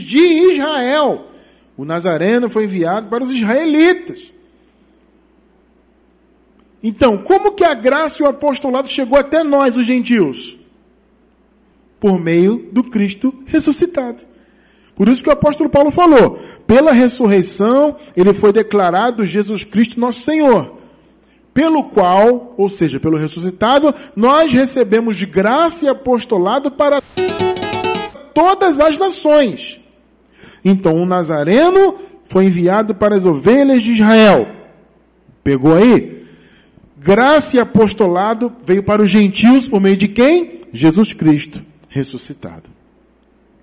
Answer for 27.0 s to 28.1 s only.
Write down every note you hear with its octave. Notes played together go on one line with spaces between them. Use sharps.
D#4 F#4
E4 G#4
F#4 A4
F#4
E4 G#4
F#4 A4
F#4 A4
E4 G#4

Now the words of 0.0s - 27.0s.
de Israel. O Nazareno foi enviado para os israelitas. Então, como que a graça e o apostolado chegou até nós, os gentios? Por meio do Cristo ressuscitado. Por isso que o apóstolo Paulo falou: pela ressurreição, ele foi declarado Jesus Cristo, nosso Senhor. Pelo qual, ou seja, pelo ressuscitado, nós recebemos graça e apostolado para